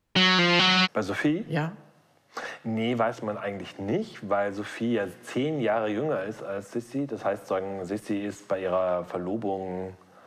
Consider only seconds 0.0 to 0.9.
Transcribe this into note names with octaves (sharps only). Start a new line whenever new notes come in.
F#3
F3
F#3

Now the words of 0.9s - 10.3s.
Bei Sophie? Ja. Nee, weiß man eigentlich nicht, weil Sophie ja zehn Jahre jünger ist als Sissi. Das heißt, sagen, Sissi ist bei ihrer Verlobung